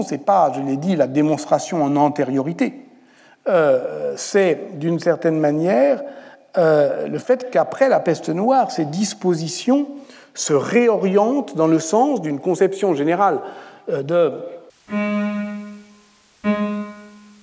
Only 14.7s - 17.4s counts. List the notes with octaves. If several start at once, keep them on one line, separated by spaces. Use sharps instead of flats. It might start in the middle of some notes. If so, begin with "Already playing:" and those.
G#3
G#3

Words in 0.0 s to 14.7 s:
ce n'est pas, je l'ai dit, la démonstration en antériorité, euh, c'est d'une certaine manière euh, le fait qu'après la peste noire, ces dispositions se réorientent dans le sens d'une conception générale euh,